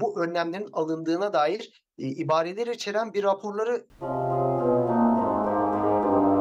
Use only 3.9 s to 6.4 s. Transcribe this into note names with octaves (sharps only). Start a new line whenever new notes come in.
C3 F3 G#3 C#4
C4 F4 G#4
B2 C4 F4 G#4
A#2 A3 C4 D#4 F#4
G#2 A3 C4 D#4 F#4
G#2 A#3 D#4 G4
G#2 A#3 D#4 G4
G2 G#3 C4 F4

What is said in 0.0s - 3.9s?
bu önlemlerin alındığına dair e, ibareler içeren bir raporları